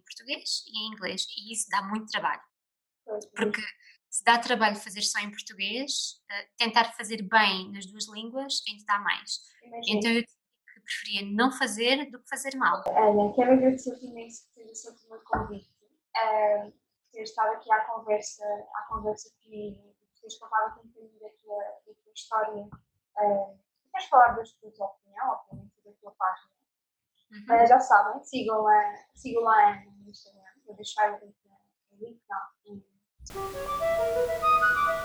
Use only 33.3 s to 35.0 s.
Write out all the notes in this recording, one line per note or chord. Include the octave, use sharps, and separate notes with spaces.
G4
C#5
D6
E5
A#4
B4
E5
D#6
F#6
D6
E5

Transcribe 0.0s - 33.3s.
português e em inglês e isso dá muito trabalho, porque se dá trabalho fazer só em português, ah, tentar fazer bem nas duas línguas ainda dá mais. imagina. Então eu preferia não fazer do que fazer mal. Ana, quero agradecer-te imenso por ter aceito o meu convite. uh, por ter estado aqui à conversa, à conversa comigo, por teres contado um bocadinho da tua, da tua história, uh, teres falado da tua opinião, obviamente, da tua página. Uhum. Uh, já sabem, sigam, a, sigam lá no Instagram, vou deixar o link, o, link não,